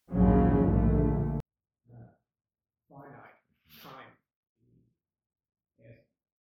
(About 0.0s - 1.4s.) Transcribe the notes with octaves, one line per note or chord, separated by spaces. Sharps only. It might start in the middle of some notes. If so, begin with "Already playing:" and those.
A#1 D#2 G#2 C#3 F3 F#3
A#1 D3 A3